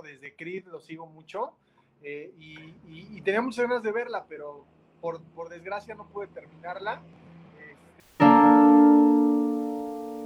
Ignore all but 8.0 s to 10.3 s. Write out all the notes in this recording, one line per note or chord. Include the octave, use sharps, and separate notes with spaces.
A#3 D4 A4 A#4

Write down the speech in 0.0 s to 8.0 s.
Desde Creed lo sigo mucho. Eh, y, tenía muchas ganas de verla, pero por, por desgracia no pude terminarla.